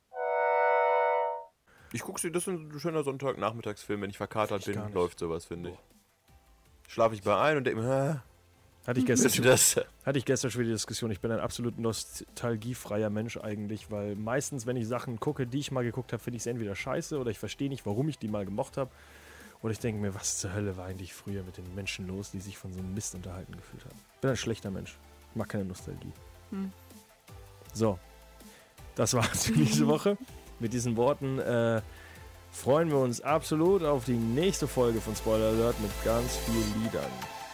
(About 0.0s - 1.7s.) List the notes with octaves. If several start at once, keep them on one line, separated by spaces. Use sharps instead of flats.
B4 D5 E5 F#5 A#5